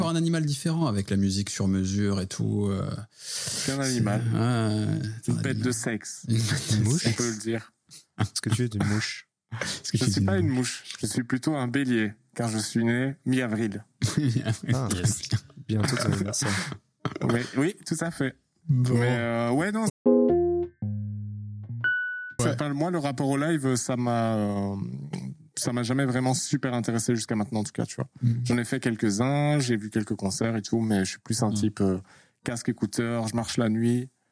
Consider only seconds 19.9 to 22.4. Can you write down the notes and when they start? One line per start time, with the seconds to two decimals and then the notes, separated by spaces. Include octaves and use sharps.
20.06 B3 E4 G#4 C5
20.29 E2 F4
20.82 G#2
21.69 A#2
21.84 F#6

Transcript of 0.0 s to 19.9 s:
encore un animal différent avec la musique sur mesure et tout. euh, C'est un animal. c'est- c'est un Une bête animal. de sexe. Une bête de mouche. On peut le dire. Est-ce que tu es une mouche que Je tu suis pas une mouche. Je suis plutôt un bélier, car je suis né mi-avril. Ah, Yes. bientôt ton anniversaire. Mais oui, tout à fait. Mais euh, ouais, non, Ouais.